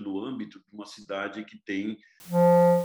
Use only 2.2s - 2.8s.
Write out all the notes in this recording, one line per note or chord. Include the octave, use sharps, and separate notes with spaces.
F3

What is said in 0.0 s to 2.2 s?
no âmbito de uma cidade que tem